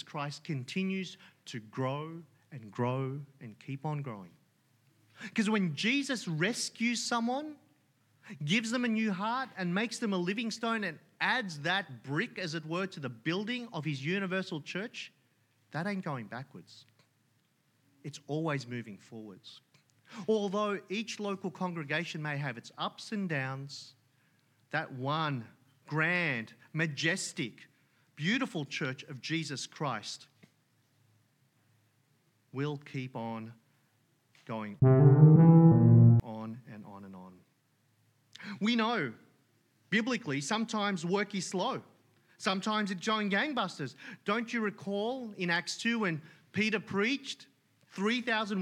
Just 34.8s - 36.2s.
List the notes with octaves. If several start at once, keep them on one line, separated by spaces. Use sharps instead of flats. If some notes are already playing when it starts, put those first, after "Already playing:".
C3
D3
D#3
E3
A#2